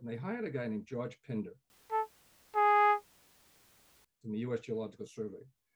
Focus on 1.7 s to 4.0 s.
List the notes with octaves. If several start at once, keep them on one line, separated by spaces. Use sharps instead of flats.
A4
G#4